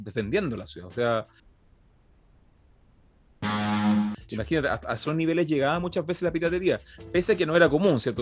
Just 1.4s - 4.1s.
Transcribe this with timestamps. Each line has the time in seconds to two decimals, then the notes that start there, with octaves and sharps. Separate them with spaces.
3.43 G#2